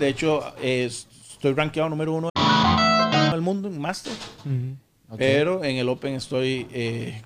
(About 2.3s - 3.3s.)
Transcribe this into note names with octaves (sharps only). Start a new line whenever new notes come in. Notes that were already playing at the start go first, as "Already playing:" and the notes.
E2 A2 C#3 E3 D4
F#6
F2 F#5 C6
E5
C5
D3 D#4 F#5 D#6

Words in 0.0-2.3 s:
De hecho, eh, estoy rankeado número uno